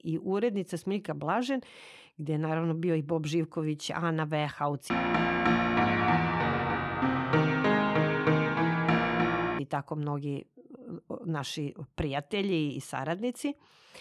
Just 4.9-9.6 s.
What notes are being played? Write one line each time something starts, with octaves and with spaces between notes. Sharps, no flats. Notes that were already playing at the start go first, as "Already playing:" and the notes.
Already playing: A#1 F2
A#1
A#1
G#2
E2
F#1
F#1
C3
D#3
G#3
D#3
D#3
E3
A#1
A#1